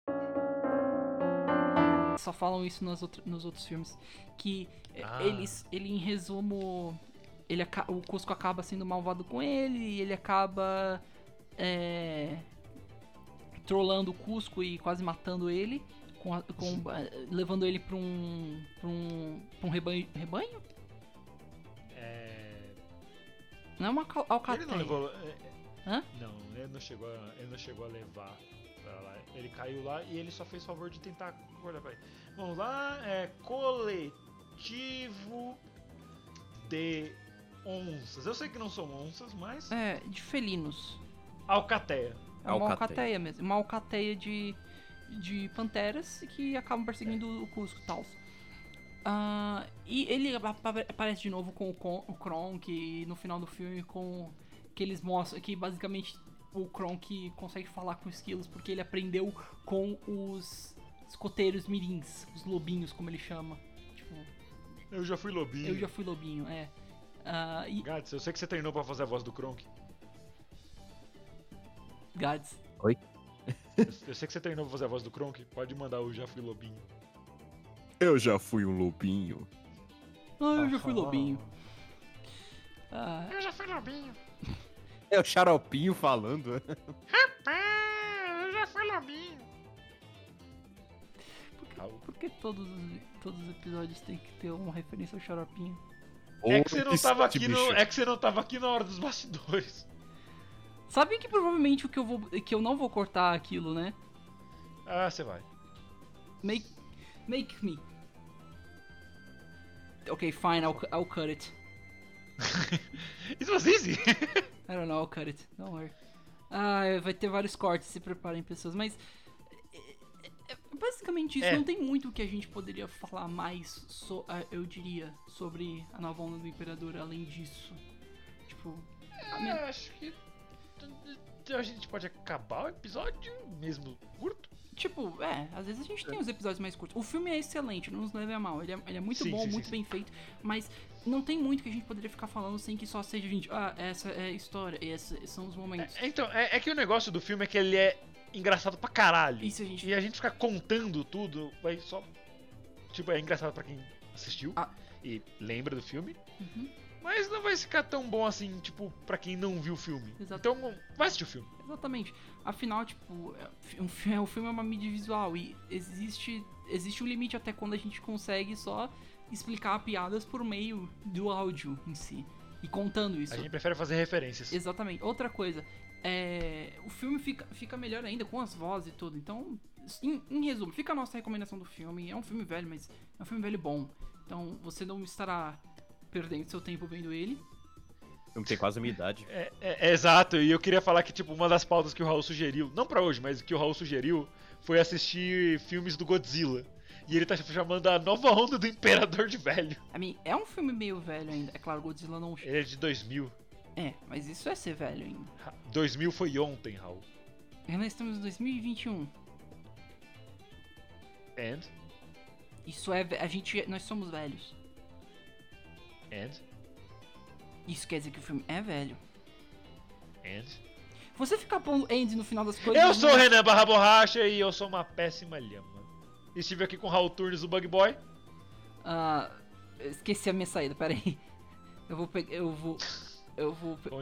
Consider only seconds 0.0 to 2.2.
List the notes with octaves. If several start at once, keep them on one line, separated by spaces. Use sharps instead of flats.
A#1 C#4
A#1 C#4
A#1 C4
C#4
C4
A#1
F3 C#4
F3 C4 D4
E2 D4 E4
D4